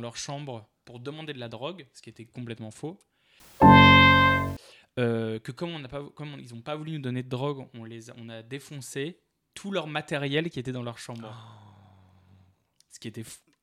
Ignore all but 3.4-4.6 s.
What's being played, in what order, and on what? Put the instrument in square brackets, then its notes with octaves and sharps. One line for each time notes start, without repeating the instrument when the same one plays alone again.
[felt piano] F#1 A5 [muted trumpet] C5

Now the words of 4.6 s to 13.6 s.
Euh, que comme, on n'a pas, comme on- ils n'ont pas voulu nous donner de drogue, on, les, a- on a défoncé tout leur matériel qui était dans leur chambre. Ce qui était fou.